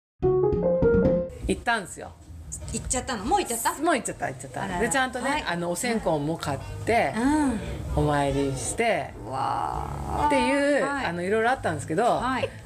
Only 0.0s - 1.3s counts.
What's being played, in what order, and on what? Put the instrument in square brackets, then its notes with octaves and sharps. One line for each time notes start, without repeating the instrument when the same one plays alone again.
[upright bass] C#3 [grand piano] F#4
[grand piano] G#4
[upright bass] F3
[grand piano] C5
[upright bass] G#3 [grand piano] A#4
[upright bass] F#3
[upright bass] F3 [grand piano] C5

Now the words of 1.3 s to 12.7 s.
行ったんですよ。行っちゃったの？もう行っちゃった？もう行っちゃった行っちゃった。でちゃんとね、はい、あのお線香も買って、うん、お参りして。わっていう、はい、あのいろいろあったんですけど、はい、